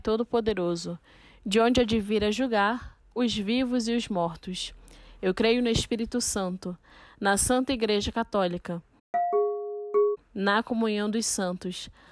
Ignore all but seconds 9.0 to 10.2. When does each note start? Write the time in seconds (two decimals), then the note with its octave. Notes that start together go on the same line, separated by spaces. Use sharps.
9.14 F5
9.33 G#4
9.94 G#4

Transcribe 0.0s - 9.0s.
Todo-Poderoso, de onde há de vir a julgar os vivos e os mortos. Eu creio no Espírito Santo, na Santa Igreja Católica,